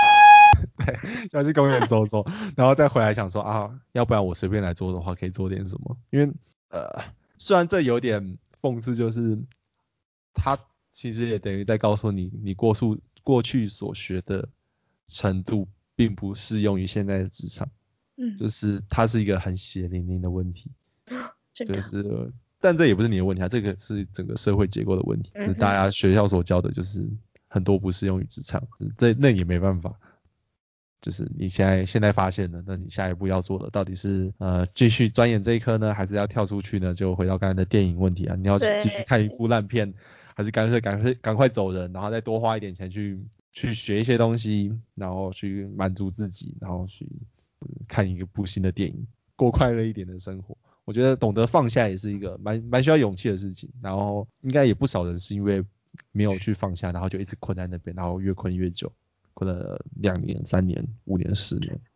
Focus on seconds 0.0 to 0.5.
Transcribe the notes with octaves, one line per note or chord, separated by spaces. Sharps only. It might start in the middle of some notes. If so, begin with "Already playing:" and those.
Already playing: G#5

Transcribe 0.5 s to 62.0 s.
对，需要去公园走走，然后再回来想说啊，要不然我随便来做的话，可以做点什么？因为呃，虽然这有点讽刺，就是他其实也等于在告诉你，你过去过去所学的程度，并不适用于现在的职场。嗯，就是它是一个很血淋淋的问题。就是，但这也不是你的问题啊，这个是整个社会结构的问题，就是大家学校所教的就是。很多不适用于职场，这那也没办法。就是你现在现在发现了，那你下一步要做的到底是呃继续钻研这一科呢，还是要跳出去呢？就回到刚才的电影问题啊，你要继续看一部烂片，还是干脆赶快赶快走人，然后再多花一点钱去去学一些东西，然后去满足自己，然后去看一个部新的电影，过快乐一点的生活。我觉得懂得放下也是一个蛮蛮需要勇气的事情，然后应该也不少人是因为。没有去放下，然后就一直困在那边，然后越困越久，困了两年、三年、五年、十年。